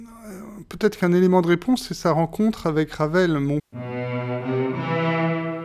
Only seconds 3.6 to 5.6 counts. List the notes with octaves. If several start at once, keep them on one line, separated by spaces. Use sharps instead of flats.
B2
C3
E3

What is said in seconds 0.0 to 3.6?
peut-être qu'un élément de réponse, c'est sa rencontre avec Ravel. Mon